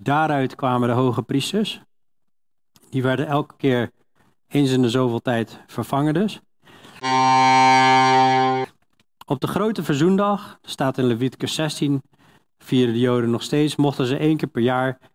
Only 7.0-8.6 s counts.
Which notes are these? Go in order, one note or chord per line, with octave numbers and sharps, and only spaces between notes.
C3